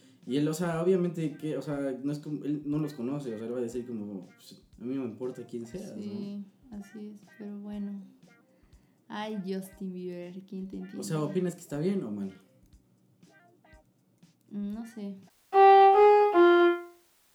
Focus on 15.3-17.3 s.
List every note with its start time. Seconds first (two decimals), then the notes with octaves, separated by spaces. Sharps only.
15.54 G4
15.94 G#4
16.34 F4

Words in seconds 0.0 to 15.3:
Y él, o sea, obviamente que, o sea, no es como, él no los conoce, o sea, él va a decir como, "Pues, a mí no me importa quién seas, ¿no? Sí, así es, pero bueno. Ay, Justin Bieber, ¿quién te entiende? O sea, ¿opinas que está bien o mal? Mm, No sé,